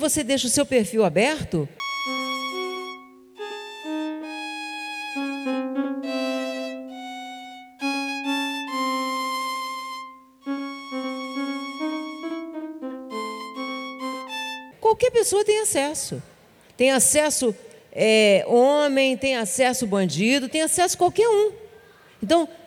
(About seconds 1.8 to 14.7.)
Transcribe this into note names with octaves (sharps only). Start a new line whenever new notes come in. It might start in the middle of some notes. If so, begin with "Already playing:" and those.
Already playing: C#6
C4
F#4
G#4 A5
D#4
G#5
C#4
C4
C#4
C4 E5
F#5
C#4 G#5
C#4 A5
C4 C6
C#4 C#6
C4
C#4
D#4
E4
D#4
C4
A3 C6
C4 C#6
C4 C6
A5